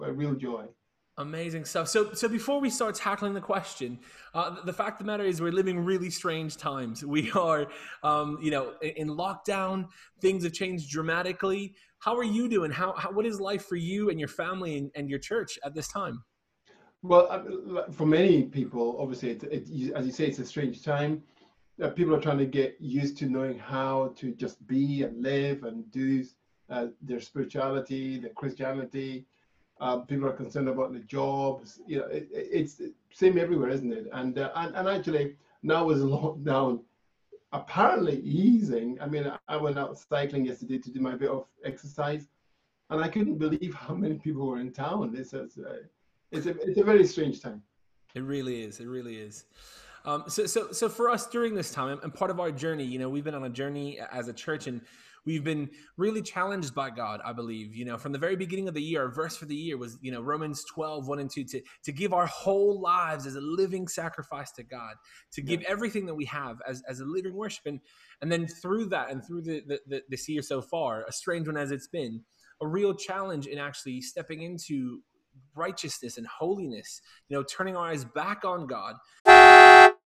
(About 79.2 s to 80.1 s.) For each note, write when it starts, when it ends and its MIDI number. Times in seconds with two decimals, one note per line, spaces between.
79.28 79.85 66
79.28 79.85 68
79.28 79.85 76
79.28 79.85 79
79.28 79.85 81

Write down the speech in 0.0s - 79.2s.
A real joy. Amazing stuff. So, so before we start tackling the question, uh, the fact of the matter is we're living really strange times. We are, um, you know, in lockdown. Things have changed dramatically. How are you doing? How, how what is life for you and your family and, and your church at this time? Well, for many people, obviously, it, it, as you say, it's a strange time. Uh, people are trying to get used to knowing how to just be and live and do uh, their spirituality, their Christianity. Uh, people are concerned about the jobs. You know, it, it's same everywhere, isn't it? And, uh, and and actually, now with lockdown apparently easing. I mean, I went out cycling yesterday to do my bit of exercise, and I couldn't believe how many people were in town. This is uh, it's a it's a very strange time. It really is. It really is. Um, so, so, so for us during this time and part of our journey, you know, we've been on a journey as a church and we've been really challenged by God, I believe, you know, from the very beginning of the year, our verse for the year was, you know, Romans 12, 1 and 2, to, to give our whole lives as a living sacrifice to God, to give yeah. everything that we have as, as a living worship. And, and then through that and through the, the, the, this year so far, a strange one as it's been, a real challenge in actually stepping into righteousness and holiness, you know, turning our eyes back on God,